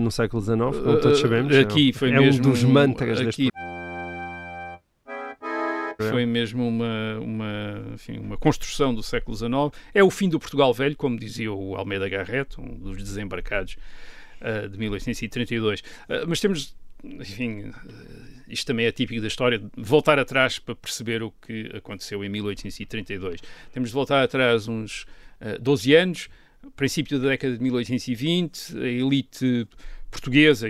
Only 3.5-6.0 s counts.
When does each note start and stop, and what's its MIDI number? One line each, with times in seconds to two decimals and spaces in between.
3.56 4.74 41
3.56 4.74 79
5.08 5.32 59
5.08 5.32 61
5.08 5.32 68
5.08 5.32 76
5.08 5.32 79
5.42 5.91 60
5.42 5.91 64
5.42 5.91 68
5.42 5.91 69
5.42 5.91 75
5.42 5.91 80